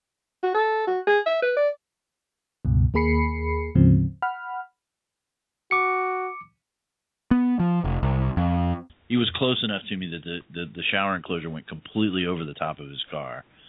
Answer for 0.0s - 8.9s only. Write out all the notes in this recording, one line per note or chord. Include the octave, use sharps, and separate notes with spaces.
F#4
A4
F#4
G#4
E5
B4
D5
C#2 G2 B2
D#2 A#3 G#4 B5 C7 C#7
D2 G#2 C#3 F3 C4
F#5 B5 F6
F#4 D6 C#7
B3
F3
F1
C2
F2